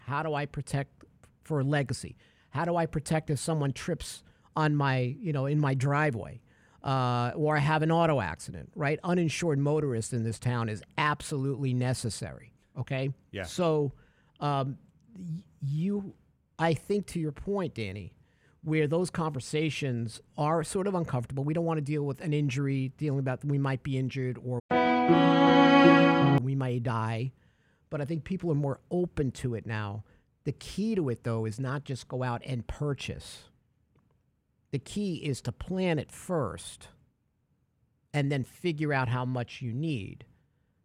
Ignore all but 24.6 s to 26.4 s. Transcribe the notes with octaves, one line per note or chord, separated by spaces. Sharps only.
B3 E4
E3 C#4
B3
E3
C#3